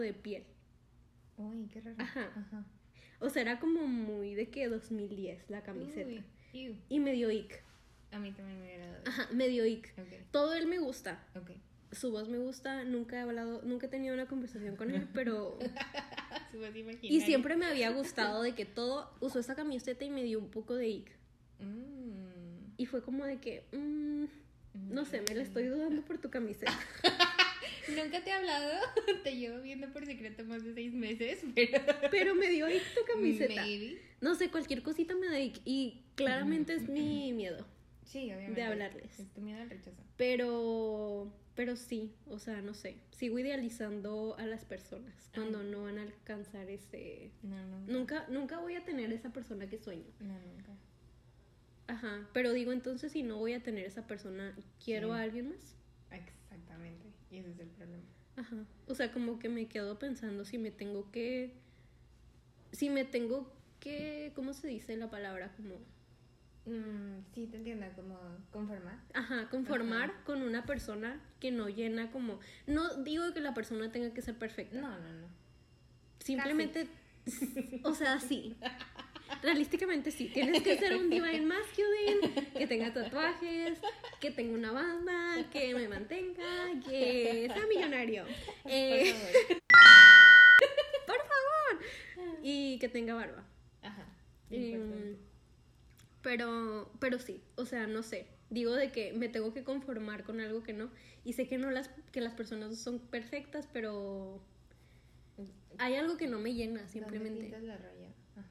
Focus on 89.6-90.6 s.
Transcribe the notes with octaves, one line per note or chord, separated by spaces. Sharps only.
F6 F#6 A#6 B6 G7